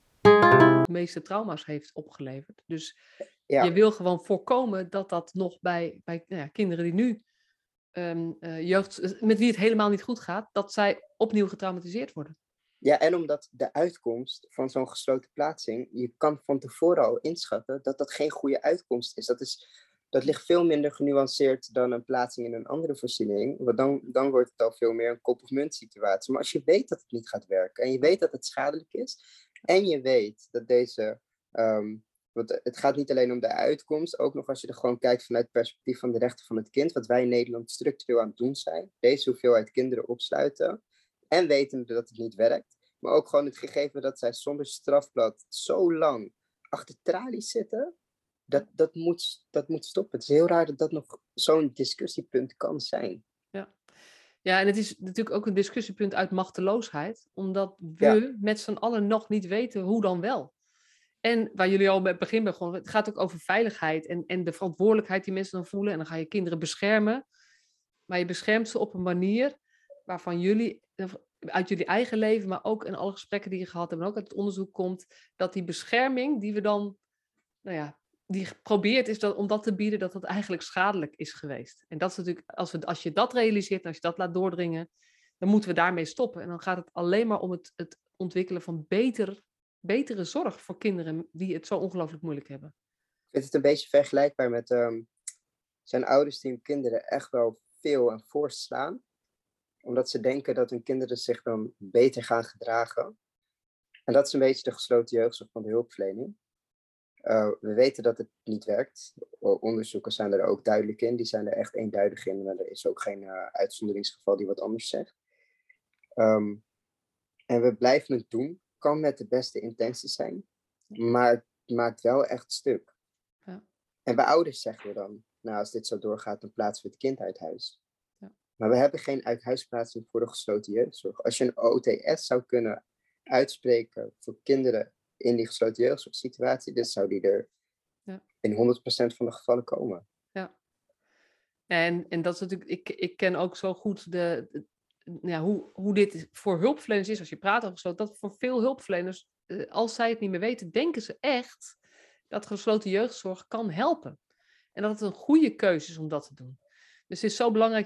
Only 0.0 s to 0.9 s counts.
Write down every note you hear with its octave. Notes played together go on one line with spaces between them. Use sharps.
G#3 G#4
F4
C3
E4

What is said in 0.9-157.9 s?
de meeste trauma's heeft opgeleverd. Dus ja. je wil gewoon voorkomen dat dat nog bij, bij nou ja, kinderen die nu um, uh, jeugd, met wie het helemaal niet goed gaat, dat zij opnieuw getraumatiseerd worden. Ja, en omdat de uitkomst van zo'n gesloten plaatsing, je kan van tevoren al inschatten dat dat geen goede uitkomst is. Dat is dat ligt veel minder genuanceerd dan een plaatsing in een andere voorziening. Want dan, dan wordt het al veel meer een kop of munt situatie. Maar als je weet dat het niet gaat werken en je weet dat het schadelijk is en je weet dat deze. Um, want het gaat niet alleen om de uitkomst, ook nog als je er gewoon kijkt vanuit het perspectief van de rechten van het kind, wat wij in Nederland structureel aan het doen zijn. Deze hoeveelheid kinderen opsluiten en weten dat het niet werkt. Maar ook gewoon het gegeven dat zij zonder strafblad zo lang achter tralies zitten dat, dat, moet, dat moet stoppen. Het is heel raar dat dat nog zo'n discussiepunt kan zijn. Ja. ja, en het is natuurlijk ook een discussiepunt uit machteloosheid, omdat we met z'n allen nog niet weten hoe dan wel. En waar jullie al bij het begin begonnen, het gaat ook over veiligheid en, en de verantwoordelijkheid die mensen dan voelen. En dan ga je kinderen beschermen. Maar je beschermt ze op een manier waarvan jullie, uit jullie eigen leven, maar ook in alle gesprekken die je gehad hebt, en ook uit het onderzoek komt, dat die bescherming die we dan, nou ja, die geprobeerd is dat, om dat te bieden, dat dat eigenlijk schadelijk is geweest. En dat is natuurlijk, als, we, als je dat realiseert als je dat laat doordringen, dan moeten we daarmee stoppen. En dan gaat het alleen maar om het, het ontwikkelen van beter, betere zorg voor kinderen die het zo ongelooflijk moeilijk hebben. Ik vind het een beetje vergelijkbaar met um, zijn ouders die hun kinderen echt wel veel en voorslaan, omdat ze denken dat hun kinderen zich dan beter gaan gedragen. En dat is een beetje de gesloten jeugdzorg van de hulpverlening. Uh, we weten dat het niet werkt. Onderzoeken zijn er ook duidelijk in. Die zijn er echt eenduidig in. Maar er is ook geen uh, uitzonderingsgeval die wat anders zegt. Um, en we blijven het doen. Kan met de beste intenties zijn. Maar het maakt wel echt stuk. Ja. En bij ouders zeggen we dan, nou als dit zo doorgaat, dan plaatsen we het kind uit huis. Ja. Maar we hebben geen uithuisplaatsing voor de gesloten jeugdzorg. Als je een OTS zou kunnen uitspreken voor kinderen in die gesloten jeugdzorgsituatie, dan zou die er ja. in 100% van de gevallen komen. Ja. En, en dat is natuurlijk, ik, ik ken ook zo goed de, ja, hoe, hoe dit voor hulpverleners is, als je praat over gesloten, dat voor veel hulpverleners, eh, als zij het niet meer weten, denken ze echt dat gesloten jeugdzorg kan helpen. En dat het een goede keuze is om dat te doen. Dus het is zo belangrijk